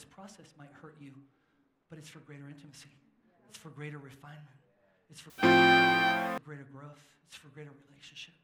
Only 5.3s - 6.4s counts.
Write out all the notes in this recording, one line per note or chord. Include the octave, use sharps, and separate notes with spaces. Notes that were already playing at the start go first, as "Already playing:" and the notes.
A2 F3 C4 F4 G5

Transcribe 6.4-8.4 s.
greater growth. It's for greater relationship,